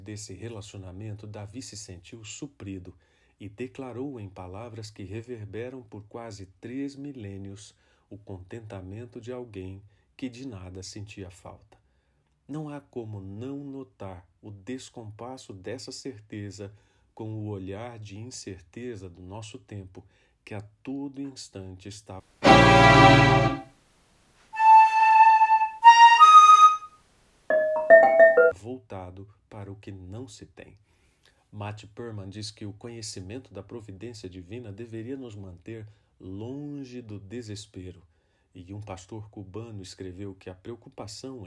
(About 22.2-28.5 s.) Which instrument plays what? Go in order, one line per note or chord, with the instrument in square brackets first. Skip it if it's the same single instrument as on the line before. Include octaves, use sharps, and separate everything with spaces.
[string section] A#1 C#3 C#4 E4 G4
[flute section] A5
A#5
D#6
[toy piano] D#5
A#5
E5
G5
E5
B4